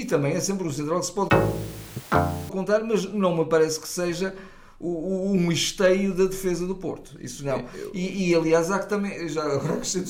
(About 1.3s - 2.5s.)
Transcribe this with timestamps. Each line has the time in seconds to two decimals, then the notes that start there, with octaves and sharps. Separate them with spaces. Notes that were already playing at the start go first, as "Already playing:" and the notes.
1.31 A1 G#2 D#3 F#3 F#4
2.12 F2 D3 F3 A3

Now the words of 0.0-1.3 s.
também é sempre um central que se pode